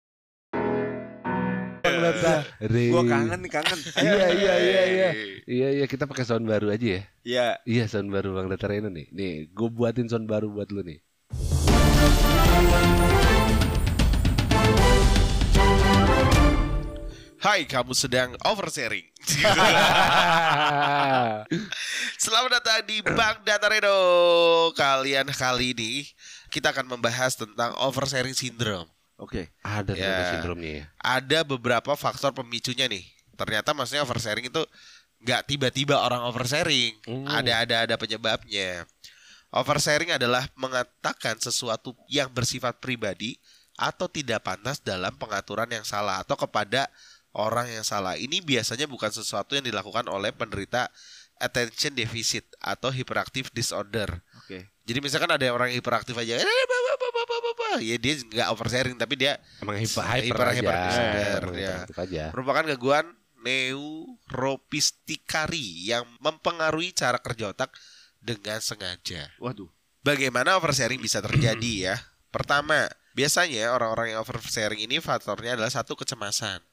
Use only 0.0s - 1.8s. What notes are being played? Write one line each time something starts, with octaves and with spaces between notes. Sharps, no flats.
E2 B2 G#3 C#4 E4
E2 B2 F#3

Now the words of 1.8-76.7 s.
Bang Lata. Gua kangen nih, kangen. Iya iya iya iya. Iya iya kita pakai sound baru aja ya. Iya. Iya sound baru Bang Lata Reno nih. Nih, gue buatin sound baru buat lu nih. Hai, kamu sedang oversharing. Selamat datang di Bang Data Redo. Kalian kali ini kita akan membahas tentang oversharing syndrome. Oke. Ada Ya. sindromnya ya. Ada beberapa faktor pemicunya nih. Ternyata maksudnya oversharing itu nggak tiba-tiba orang oversharing. Hmm. Ada ada ada penyebabnya. Oversharing adalah mengatakan sesuatu yang bersifat pribadi atau tidak pantas dalam pengaturan yang salah atau kepada orang yang salah. Ini biasanya bukan sesuatu yang dilakukan oleh penderita attention deficit atau hyperactive disorder. Oke. Jadi misalkan ada orang yang hiperaktif aja, "Eh, ba, ba, ba, ba, ba, ba, ba." ya dia nggak oversharing tapi dia Emang hyper hyper, Hyper- aja. disorder, Emang ya. aja. merupakan gangguan neuropistikari yang mempengaruhi cara kerja otak dengan sengaja. Waduh. Bagaimana oversharing bisa terjadi ya? Pertama, biasanya orang-orang yang oversharing ini faktornya adalah satu kecemasan.